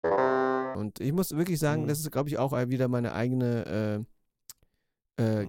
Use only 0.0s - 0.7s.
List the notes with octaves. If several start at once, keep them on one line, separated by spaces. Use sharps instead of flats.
E2
G2
C3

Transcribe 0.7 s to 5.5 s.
Und ich muss wirklich sagen, Mhm. das ist, glaube ich, auch wieder meine eigene äh, äh, Mhm.